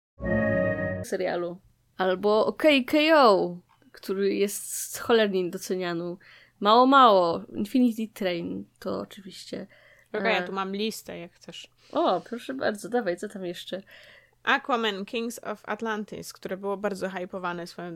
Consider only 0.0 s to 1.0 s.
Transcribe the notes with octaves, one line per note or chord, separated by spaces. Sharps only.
A1 G#2 F3 A3 C#4 C#5 D#5
G2 D#3 F#3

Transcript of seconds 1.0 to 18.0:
serialu. Albo OKKO, który jest cholernie doceniany. Mało, mało. Infinity Train to oczywiście. Okej, E. ja tu mam listę, jak chcesz. O, proszę bardzo, dawaj, co tam jeszcze? Aquaman Kings of Atlantis, które było bardzo hypowane swoją